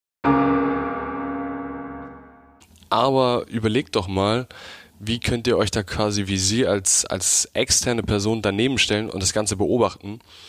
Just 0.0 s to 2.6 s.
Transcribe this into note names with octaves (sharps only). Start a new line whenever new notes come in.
D1 C#2 C#3 A#4 D6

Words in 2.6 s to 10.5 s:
aber überlegt doch mal, wie könnt ihr euch da quasi wie sie als, als externe Person daneben stellen und das Ganze beobachten